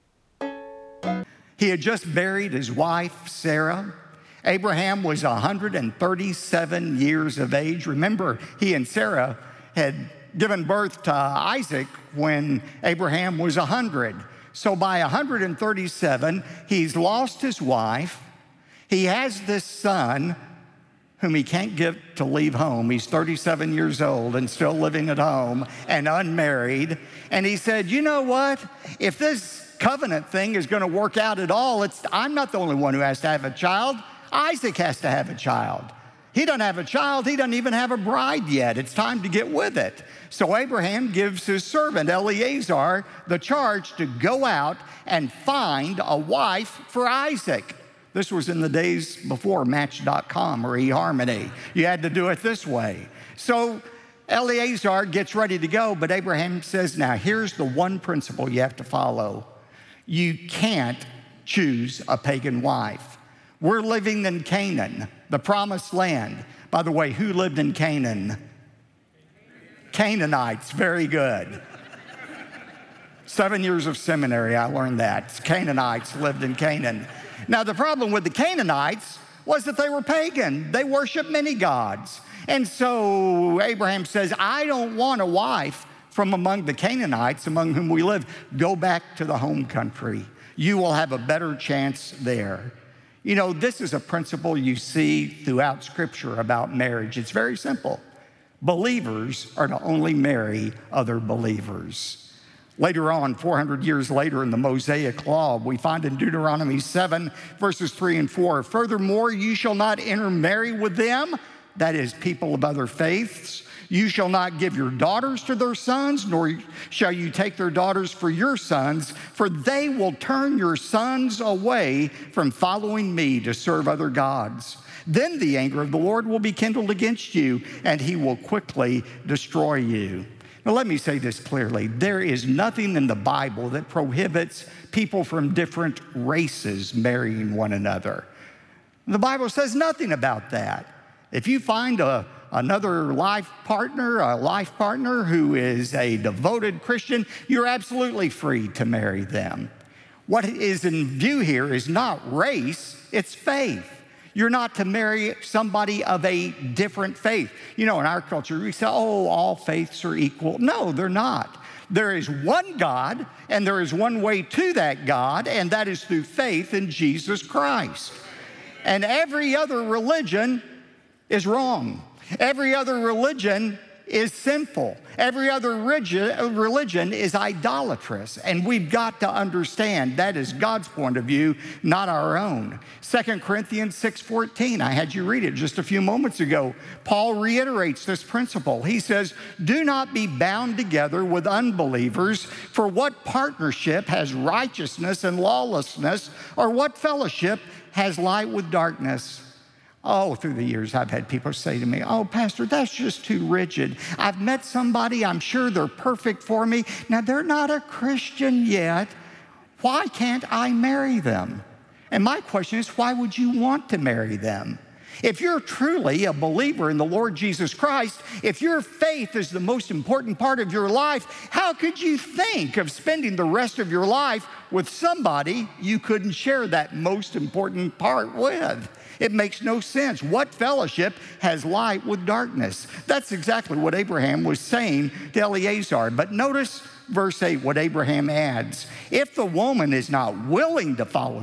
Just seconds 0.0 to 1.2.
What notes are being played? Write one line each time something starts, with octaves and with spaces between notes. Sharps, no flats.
C#4 A4
F#3 B3 D#4 F5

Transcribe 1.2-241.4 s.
He had just buried his wife, Sarah. Abraham was 137 years of age. Remember, he and Sarah had given birth to Isaac when Abraham was 100. So by 137, he's lost his wife. He has this son whom he can't get to leave home. He's 37 years old and still living at home and unmarried. And he said, You know what? If this covenant thing is going to work out at all, it's, I'm not the only one who has to have a child. Isaac has to have a child. He doesn't have a child, he doesn't even have a bride yet. It's time to get with it. So Abraham gives his servant Eliezer the charge to go out and find a wife for Isaac. This was in the days before Match.com or eHarmony. You had to do it this way. So Eliezer gets ready to go, but Abraham says, Now here's the one principle you have to follow you can't choose a pagan wife. We're living in Canaan, the promised land. By the way, who lived in Canaan? Canaanites, very good. Seven years of seminary, I learned that. Canaanites lived in Canaan. Now, the problem with the Canaanites was that they were pagan, they worshiped many gods. And so Abraham says, I don't want a wife from among the Canaanites among whom we live. Go back to the home country. You will have a better chance there. You know, this is a principle you see throughout Scripture about marriage. It's very simple. Believers are to only marry other believers. Later on, 400 years later in the Mosaic Law, we find in Deuteronomy 7, verses 3 and 4 Furthermore, you shall not intermarry with them, that is, people of other faiths you shall not give your daughters to their sons, nor shall you take their daughters for your sons, for they will turn your sons away from following me to serve other gods. Then the anger of the Lord will be kindled against you, and he will quickly destroy you. Now, let me say this clearly there is nothing in the Bible that prohibits people from different races marrying one another. The Bible says nothing about that. If you find a, another life partner, a life partner who is a devoted Christian, you're absolutely free to marry them. What is in view here is not race, it's faith. You're not to marry somebody of a different faith. You know, in our culture, we say, oh, all faiths are equal. No, they're not. There is one God, and there is one way to that God, and that is through faith in Jesus Christ. And every other religion is wrong. Every other religion is sinful. Every other religion is idolatrous. And we've got to understand that is God's point of view, not our own. 2 Corinthians 6:14, I had you read it just a few moments ago. Paul reiterates this principle. He says, "Do not be bound together with unbelievers, for what partnership has righteousness and lawlessness, or what fellowship has light with darkness?" Oh, through the years, I've had people say to me, Oh, Pastor, that's just too rigid. I've met somebody, I'm sure they're perfect for me. Now, they're not a Christian yet. Why can't I marry them? And my question is, why would you want to marry them? If you're truly a believer in the Lord Jesus Christ, if your faith is the most important part of your life, how could you think of spending the rest of your life with somebody you couldn't share that most important part with? It makes no sense. What fellowship has light with darkness? That's exactly what Abraham was saying to Eliezer. But notice verse 8, what Abraham adds If the woman is not willing to follow